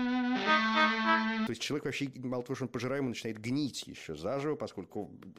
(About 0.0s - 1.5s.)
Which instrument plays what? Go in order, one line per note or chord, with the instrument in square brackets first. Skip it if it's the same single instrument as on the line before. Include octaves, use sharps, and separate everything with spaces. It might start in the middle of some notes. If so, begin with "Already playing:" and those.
Already playing: [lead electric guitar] B3
G3
[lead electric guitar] A3 [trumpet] D#4
[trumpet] D#4
E4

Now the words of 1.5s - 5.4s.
То есть человек вообще, мало того, что он пожираемый, начинает гнить еще заживо, поскольку